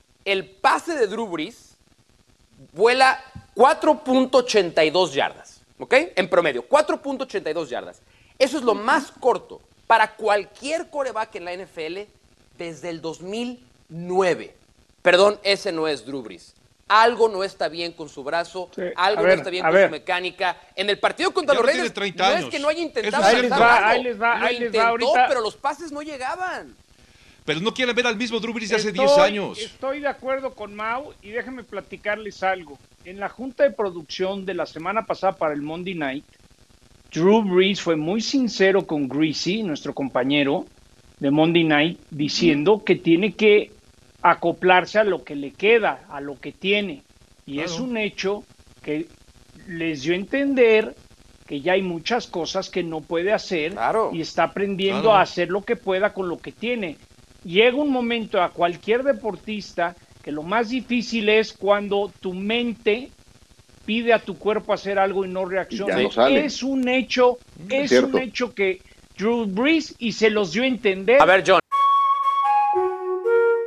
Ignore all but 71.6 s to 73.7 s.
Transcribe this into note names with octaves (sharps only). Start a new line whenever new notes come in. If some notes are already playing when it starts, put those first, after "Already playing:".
C#6
C#6
G#5
F#4
A#4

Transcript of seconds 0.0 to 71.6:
el pase de Drew Brees vuela 4.82 yardas, ¿ok? En promedio, 4.82 yardas. Eso es lo más corto para cualquier coreback en la NFL desde el 2009. Perdón, ese no es Drew Brees. Algo no está bien con su brazo, algo no está bien con ver. su mecánica. En el partido contra Ya los 30 no es que no haya intentado Ahí les va, ahí les va, ahí les va ahorita. pero los pases no llegaban. Pero no quieren ver al mismo Drew Brees de hace 10 Estoy- años. Estoy de acuerdo con Mau y déjenme platicarles algo. En la junta de producción de la semana pasada para el Monday Night, Drew Brees fue muy sincero con Greasy, nuestro compañero de Monday Night, diciendo que tiene que acoplarse a lo que le queda, a lo que tiene. Y es un hecho que les dio a entender que ya hay muchas cosas que no puede hacer Claro. y está aprendiendo Claro. a hacer lo que pueda con lo que tiene. Llega un momento a cualquier deportista que lo más difícil es cuando tu mente pide a tu cuerpo hacer algo y no reacciona. Y ya no sale. Es un hecho, es cierto. un hecho que Drew Brees y se los dio a entender A ver, John.